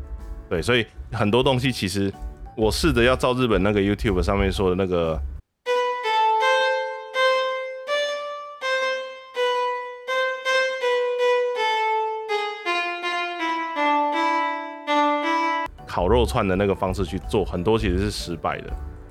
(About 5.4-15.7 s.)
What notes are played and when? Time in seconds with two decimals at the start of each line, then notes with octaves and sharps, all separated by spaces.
5.67 B4
6.04 A4
6.41 C5
7.15 C5
7.88 D5
8.62 C5
9.35 B4
10.08 C5
10.45 C5
10.82 B4
11.19 B4
11.56 A4
12.29 G#4
12.66 F4
13.03 F4
13.39 E4
13.76 D4
14.13 E4
14.87 D4
15.24 E4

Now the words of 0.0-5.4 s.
对，所以很多东西其实 我试着要照日本那个 YouTube 上面说的那个